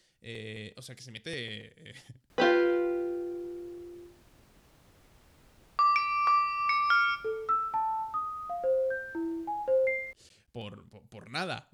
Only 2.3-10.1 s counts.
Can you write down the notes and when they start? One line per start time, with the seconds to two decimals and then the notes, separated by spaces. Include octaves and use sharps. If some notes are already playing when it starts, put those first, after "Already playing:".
2.38 F4 G4 B4
5.79 D6
5.96 D7
6.27 D6
6.69 C#7
6.90 F6
7.25 A4
7.49 E6
7.74 A5
8.14 D#6
8.50 F5
8.64 C5
8.90 G6
9.15 E4
9.47 G#5
9.68 C5
9.87 C7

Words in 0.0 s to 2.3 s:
Eh, o sea que se mete